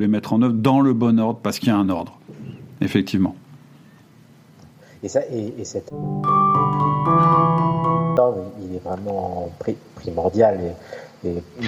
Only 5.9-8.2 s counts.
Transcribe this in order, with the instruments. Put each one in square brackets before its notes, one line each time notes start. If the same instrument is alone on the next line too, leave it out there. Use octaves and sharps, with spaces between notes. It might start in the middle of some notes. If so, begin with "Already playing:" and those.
Already playing: [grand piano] D3 G3
G3
[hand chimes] D6
[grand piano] G3 [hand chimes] C#6
[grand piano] D3 [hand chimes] B5
[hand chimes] B5
[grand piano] D3 [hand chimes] C#6
[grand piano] E3 [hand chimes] D6
[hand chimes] B5
[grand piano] E3 [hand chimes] C#6
[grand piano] E3 [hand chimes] B5
[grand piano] E3 [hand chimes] C#6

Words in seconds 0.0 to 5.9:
les mettre en œuvre dans le bon ordre parce qu'il y a un ordre, effectivement. Et, ça, et, cet